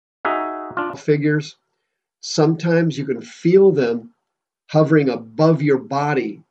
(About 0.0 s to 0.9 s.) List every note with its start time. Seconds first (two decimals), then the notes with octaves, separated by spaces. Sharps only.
0.25 D#4 F#4 G#4 E5
0.77 D4 F4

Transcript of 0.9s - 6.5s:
figures. Sometimes you can feel them hovering above your body